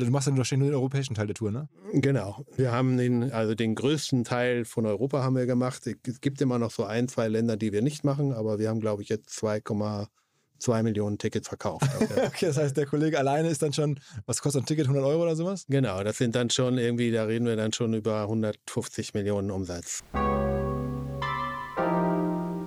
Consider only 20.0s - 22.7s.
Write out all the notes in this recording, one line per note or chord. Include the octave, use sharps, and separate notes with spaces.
C#2 B3 G4 C#5
B5 C6 D6 E6 A6
F3 D#4 E4 G4 A#4 C5